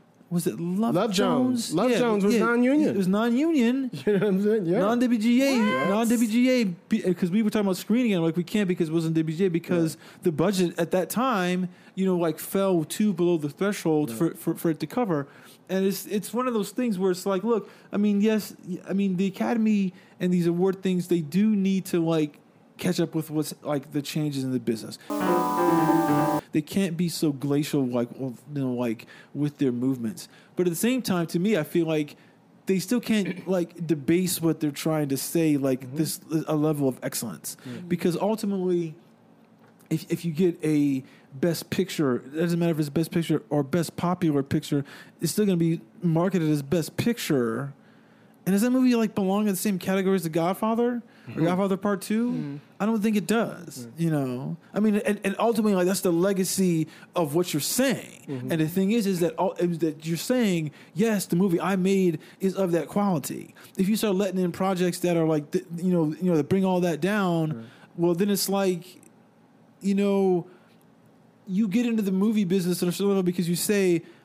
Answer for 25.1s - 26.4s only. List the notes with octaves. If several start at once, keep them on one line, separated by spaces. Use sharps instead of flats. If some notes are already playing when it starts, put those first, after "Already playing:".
Already playing: G#3 D4
F#3
F3 B3
F3 G4
E3
D#3
E3 D4
D3
A2 D#3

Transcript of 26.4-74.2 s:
They can't be so glacial like you know like with their movements. But at the same time to me I feel like they still can't like debase what they're trying to say like mm-hmm. this a level of excellence mm-hmm. because ultimately if, if you get a best picture, it doesn't matter if it's best picture or best popular picture, it's still going to be marketed as best picture. And does that movie like belong in the same category as The Godfather or mm-hmm. Godfather Part 2 mm-hmm. I don't think it does. Mm-hmm. You know, I mean, and, and ultimately, like that's the legacy of what you're saying. And the thing is, is that all, is that you're saying yes, the movie I made is of that quality. If you start letting in projects that are like, th- you know, you know, that bring all that down, well, then it's like you know, you get into the movie business a certain because you say,